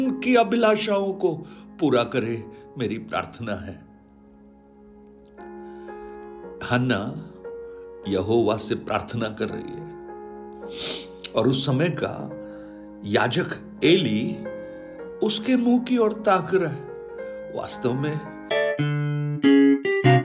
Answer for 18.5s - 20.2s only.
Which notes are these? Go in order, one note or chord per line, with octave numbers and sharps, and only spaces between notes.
A4 D5 E5
D3
C#4 G#4
G4
C3 D4 F#4 F5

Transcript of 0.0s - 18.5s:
की अभिलाषाओं को पूरा करे, मेरी प्रार्थना है। हन्ना, यहोवा से प्रार्थना कर रही है। और उस समय का याजक एली, उसके मुँह की ओर ताक रहा है। वास्तव में